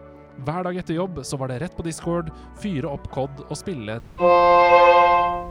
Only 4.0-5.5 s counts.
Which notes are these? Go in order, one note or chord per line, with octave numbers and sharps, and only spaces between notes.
F3 C5